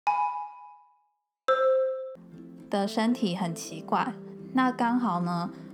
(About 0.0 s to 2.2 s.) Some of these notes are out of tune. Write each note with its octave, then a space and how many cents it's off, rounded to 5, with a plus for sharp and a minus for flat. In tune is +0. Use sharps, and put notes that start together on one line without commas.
G#5 +0 B5 +0
C5 +0 E6 +5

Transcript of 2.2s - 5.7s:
的身体很奇怪。那刚好呢，